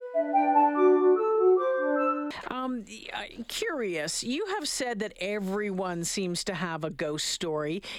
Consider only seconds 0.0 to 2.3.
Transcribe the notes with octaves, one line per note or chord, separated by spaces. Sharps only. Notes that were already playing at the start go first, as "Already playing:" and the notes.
Already playing: B4
D4 E5
D4 G5
D4 A5
F#4 D6
F#4
A4 E6
F#4
C5 D6
D4
D4 E6